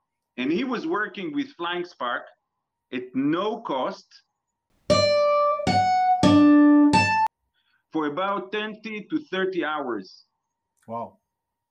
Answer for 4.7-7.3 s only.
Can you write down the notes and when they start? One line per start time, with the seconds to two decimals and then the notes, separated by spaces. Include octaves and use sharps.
4.90 D5
5.67 F#5
6.23 D4
6.93 A5